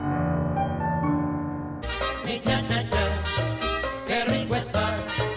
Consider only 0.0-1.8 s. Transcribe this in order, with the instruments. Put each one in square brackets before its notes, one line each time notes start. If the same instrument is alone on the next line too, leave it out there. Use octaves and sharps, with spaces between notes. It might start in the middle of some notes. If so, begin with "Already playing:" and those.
Already playing: [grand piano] F#1 D3 F#5
E2
F#1
F#1 G5
E2 A5
D3 C#6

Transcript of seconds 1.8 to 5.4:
Mi cha-cha-cha, qué rico está,